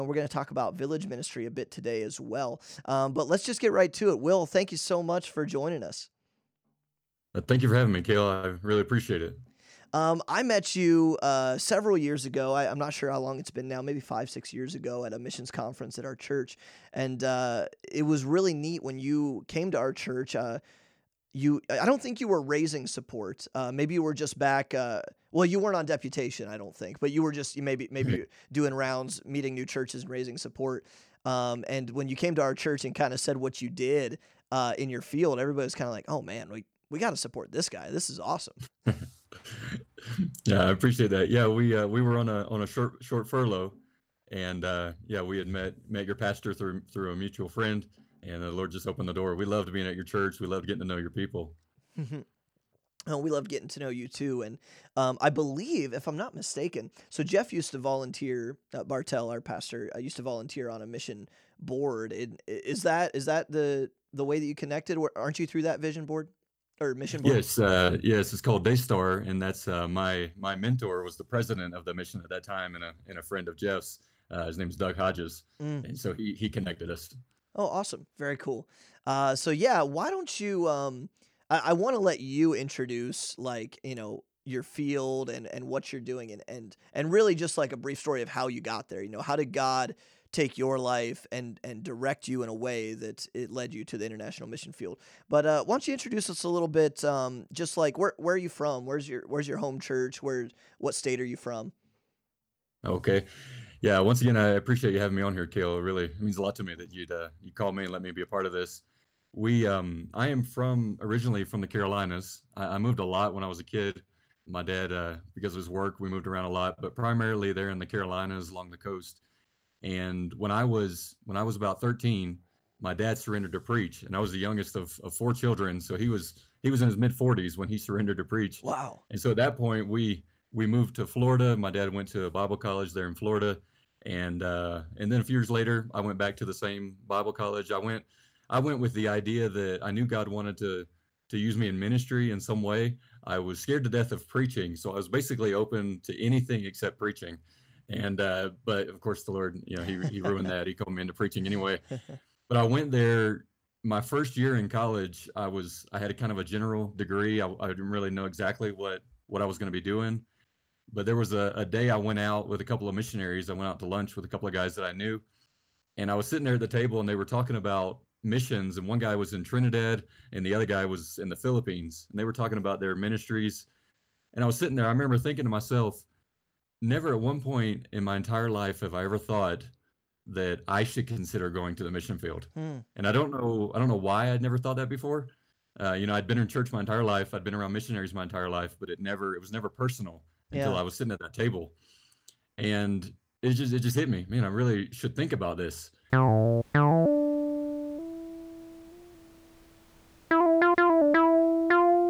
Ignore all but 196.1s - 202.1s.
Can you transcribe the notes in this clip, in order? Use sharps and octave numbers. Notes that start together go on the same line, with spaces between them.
C3
A2
A#2
D3
E3
D4
E4
F4
E4
E4
F4
E4
F4
F4
E4
D4
E4
F4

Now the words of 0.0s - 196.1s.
And we're going to talk about village ministry a bit today as well. Um, but let's just get right to it. Will, thank you so much for joining us. Uh, thank you for having me, Kayla. I really appreciate it. Um, I met you uh, several years ago. I, am not sure how long it's been now, maybe five, six years ago at a missions conference at our church. And uh, it was really neat when you came to our church. Uh, you, I don't think you were raising support. Uh, maybe you were just back uh, well, you weren't on deputation, I don't think, but you were just you maybe maybe doing rounds, meeting new churches and raising support. Um, and when you came to our church and kind of said what you did uh, in your field, everybody was kind of like, "Oh man, we we got to support this guy. This is awesome." yeah, I appreciate that. Yeah, we uh, we were on a on a short short furlough, and uh, yeah, we had met met your pastor through through a mutual friend, and the Lord just opened the door. We loved being at your church. We loved getting to know your people. Uh, we love getting to know you too, and um, I believe, if I'm not mistaken, so Jeff used to volunteer. Uh, Bartel, our pastor, uh, used to volunteer on a mission board. It, is that is that the the way that you connected? Aren't you through that vision board or mission board? Yes, uh, yes. It's called Daystar, and that's uh, my my mentor was the president of the mission at that time, and a and a friend of Jeff's. Uh, his name's Doug Hodges, mm. and so he he connected us. Oh, awesome! Very cool. so yeah, why don't you? Um, I, I want to let you introduce like you know your field and and what you're doing and and and really just like a brief story of how you got there. You know, how did God take your life and and direct you in a way that it led you to the international mission field. But uh, why don't you introduce us a little bit? Um, just like where where are you from? Where's your where's your home church? Where what state are you from? Okay. Yeah, once again, I appreciate you having me on here, Kale. It really means a lot to me that you'd uh, you called me and let me be a part of this we um i am from originally from the carolinas. I, I, moved a lot when i was a kid. My dad uh because of his work we moved around a lot but primarily there in the carolinas along the coast. And when i was when i was about 13 my dad surrendered to preach and i was the youngest of, of four children so he was he was in his mid 40s when he surrendered to preach. Wow. And so at that point we we moved to florida. My dad went to a bible college there in florida and uh and then a few years later i went back to the same bible college. I went I went with the idea that I knew God wanted to to use me in ministry in some way. I was scared to death of preaching, so I was basically open to anything except preaching. And uh, but of course, the Lord, you know, he he ruined that. He called me into preaching anyway. But I went there. My first year in college, I was I had a kind of a general degree. I, I didn't really know exactly what what I was going to be doing. But there was a, a day I went out with a couple of missionaries. I went out to lunch with a couple of guys that I knew, and I was sitting there at the table, and they were talking about missions and one guy was in Trinidad and the other guy was in the Philippines and they were talking about their ministries. And I was sitting there I remember thinking to myself never at one point in my entire life have I ever thought that I should consider going to the mission field. Hmm. and I don't know I don't know why I'd never thought that before. Uh, you know I'd been in church my entire life I'd been around missionaries my entire life but it never it was never personal until yeah. I was sitting at that table. And it just it just hit me man I really should think about this